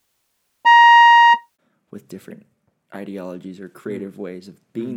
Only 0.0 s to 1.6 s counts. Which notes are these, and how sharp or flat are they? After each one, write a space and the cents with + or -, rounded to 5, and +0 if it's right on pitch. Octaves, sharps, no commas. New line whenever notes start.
A#5 +15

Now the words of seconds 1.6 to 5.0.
with different ideologies or hmm. creative ways of being hmm.